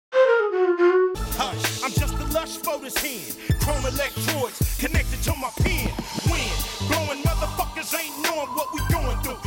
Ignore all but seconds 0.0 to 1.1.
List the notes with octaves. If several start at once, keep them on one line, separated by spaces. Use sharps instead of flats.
C5
A#4
G#4
F#4
F4
F4
F#4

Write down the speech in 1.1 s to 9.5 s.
Hush, I'm just a lush for this hand. Chrome electrodes connected to my pen. Wind blowing motherfuckers ain't knowing what we going through.